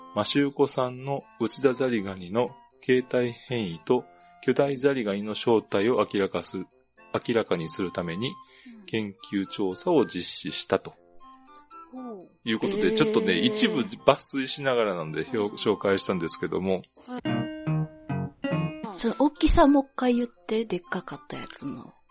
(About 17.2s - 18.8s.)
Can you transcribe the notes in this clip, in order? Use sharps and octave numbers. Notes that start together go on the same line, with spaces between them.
C2 A#2 D#4
D#2 D#3
F#2 C#3
C#4
F2 D#3 D#4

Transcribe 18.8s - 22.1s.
え、その大きさもう一回言って、でっかかったやつの。